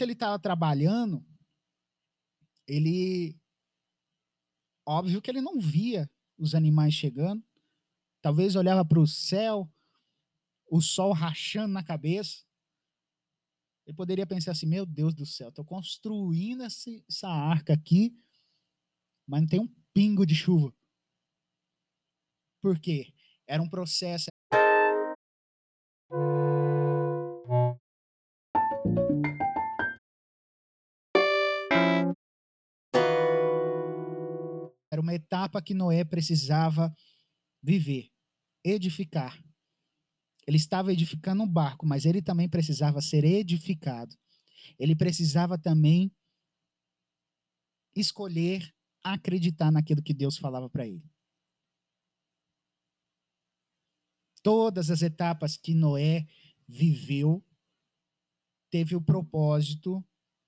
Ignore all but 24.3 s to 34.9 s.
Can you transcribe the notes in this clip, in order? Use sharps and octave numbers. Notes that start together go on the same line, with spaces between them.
C4 D#4 G#4 A#4 A5
D3 F4 B4
B2
A5
C#5
A#1
C#5
D3
C7
G5
A5
G6
G4 D5
F3 C#4 E4
D#3 E3 F4 F#4 B4